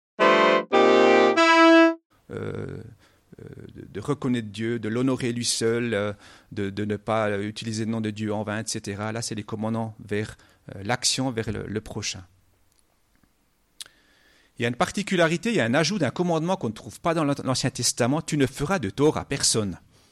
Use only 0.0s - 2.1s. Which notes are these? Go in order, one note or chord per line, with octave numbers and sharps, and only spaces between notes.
F3 G3 A3 D4 B4 C5
A#2 C4 D#4 G4
E4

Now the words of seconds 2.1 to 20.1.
euh, euh, de, reconnaître Dieu, de l'honorer lui seul, de, ne pas utiliser le nom de Dieu en vain, etc. Là, c'est les commandements vers l'action, vers le prochain. Il y a une particularité, il y a un ajout d'un commandement qu'on ne trouve pas dans l'Ancien Testament, tu ne feras de tort à personne.